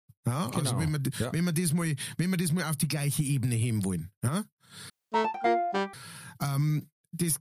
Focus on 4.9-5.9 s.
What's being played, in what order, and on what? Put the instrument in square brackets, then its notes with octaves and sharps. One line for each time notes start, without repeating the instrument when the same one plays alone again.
[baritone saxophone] A3 [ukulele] A#5
[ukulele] A5
G5
[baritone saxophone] A#3 [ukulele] F4 F5
[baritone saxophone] G3 [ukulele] G4 G5